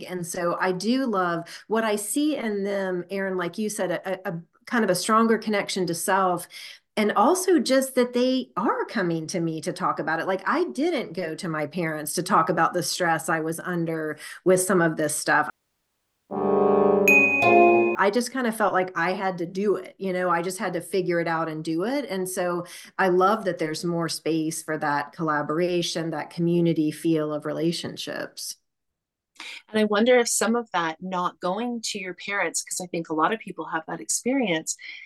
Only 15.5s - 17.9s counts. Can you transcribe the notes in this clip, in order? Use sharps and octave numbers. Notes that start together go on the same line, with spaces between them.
D2 G2 G3 G#3
C#4 D#7
A#2 A3 F4 G#4 C5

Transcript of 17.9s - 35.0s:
I just kind of felt like i had to do it you know? I just had to figure it out and do it. And so i love that there's more space for that collaboration that community feel of relationships. And I wonder if some of that not going to your parents, because I think a lot of people have that experience,